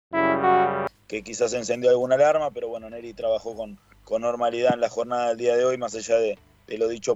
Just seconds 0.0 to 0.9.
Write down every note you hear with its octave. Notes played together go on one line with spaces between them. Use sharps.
F#2 C#3 G3 E4
F#4